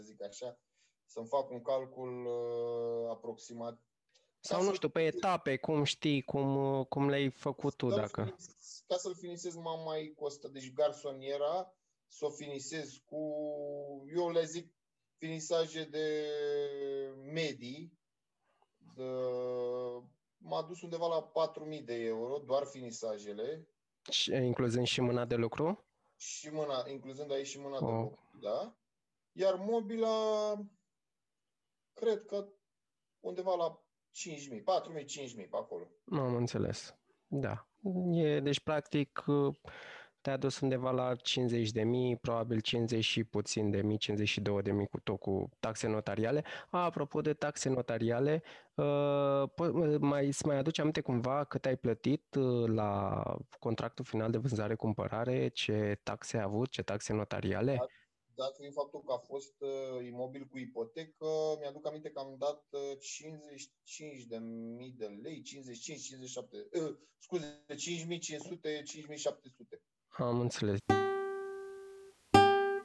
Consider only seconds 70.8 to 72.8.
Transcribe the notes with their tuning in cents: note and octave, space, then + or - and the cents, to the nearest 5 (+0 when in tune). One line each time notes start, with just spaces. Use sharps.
G4 -10
G4 +20